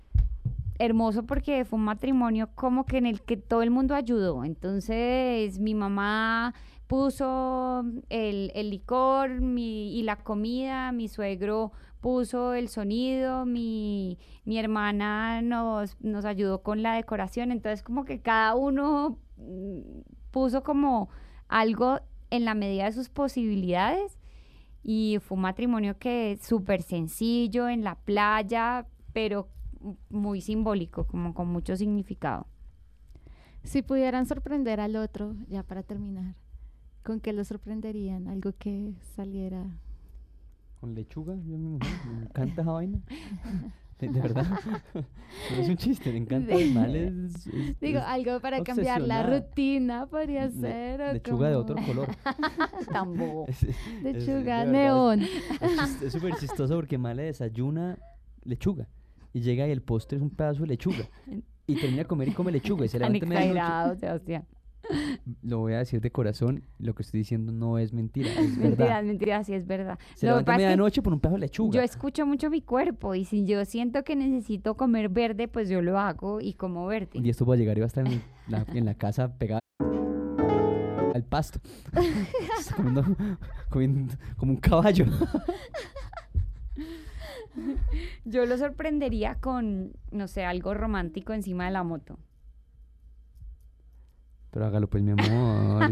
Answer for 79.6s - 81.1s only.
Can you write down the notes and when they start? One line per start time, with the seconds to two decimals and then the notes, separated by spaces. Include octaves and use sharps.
79.80 D2 D3 G#3 B3
80.38 G#2 E3 B3 D4 A4
80.49 G#4
80.57 A4
80.97 D3 F#3 C#4 A4